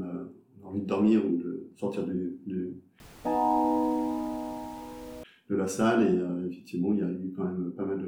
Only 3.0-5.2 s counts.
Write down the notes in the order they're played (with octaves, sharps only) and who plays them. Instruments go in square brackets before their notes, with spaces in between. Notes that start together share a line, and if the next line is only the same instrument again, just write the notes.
[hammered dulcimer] B3 D#4 G#5 A5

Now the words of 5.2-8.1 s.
de la salle et euh, effectivement il y a eu quand même pas mal de